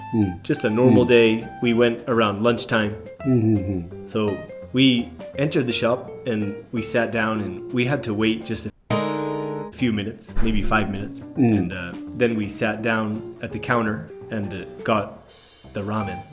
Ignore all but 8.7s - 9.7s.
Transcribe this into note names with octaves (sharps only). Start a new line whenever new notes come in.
D3 G#3 D#4 A#4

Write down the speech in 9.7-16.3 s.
few minutes, maybe five minutes. And uh, then we sat down at the counter and uh, got the ramen.